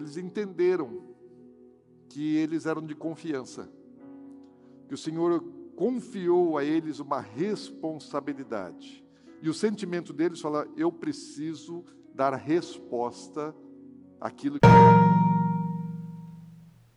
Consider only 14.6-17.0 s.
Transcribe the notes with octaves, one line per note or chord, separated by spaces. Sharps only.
A#2 E3 F#3 A#4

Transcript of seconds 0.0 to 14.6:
eles entenderam que eles eram de confiança, que o Senhor confiou a eles uma responsabilidade. E o sentimento deles fala: eu preciso dar resposta àquilo